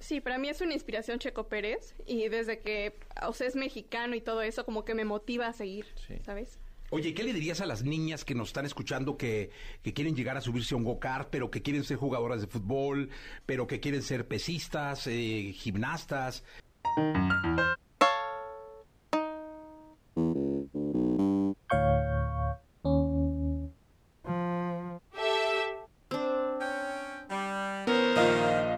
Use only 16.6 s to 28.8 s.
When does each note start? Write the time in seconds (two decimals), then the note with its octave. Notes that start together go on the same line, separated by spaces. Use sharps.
16.85 A#5
16.97 D#3
17.14 F#2
17.30 F6
17.43 E2
17.58 C5
18.01 A4 C#5 F5
19.13 D#4
20.16 E2
20.34 C#2
20.74 D2
20.93 B1
21.18 G2
21.70 D2 A2 C#5 F5 C#6 G6
22.85 D#2 C#4
24.26 F3
25.15 G4 A4 E5
26.11 C4 D4
26.60 C#4 C#5 G5
27.30 G3
27.87 E3 B3 C#4 A#4 C5
28.16 A#1 D#3 A#3 F4 D#5 F5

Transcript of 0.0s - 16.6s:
Sí, para mí es una inspiración Checo Pérez y desde que, o sea, es mexicano y todo eso, como que me motiva a seguir, ¿sabes? Oye, ¿qué le dirías a las niñas que nos están escuchando que, que quieren llegar a subirse a un go-kart, pero que quieren ser jugadoras de fútbol, pero que quieren ser pesistas, eh, gimnastas,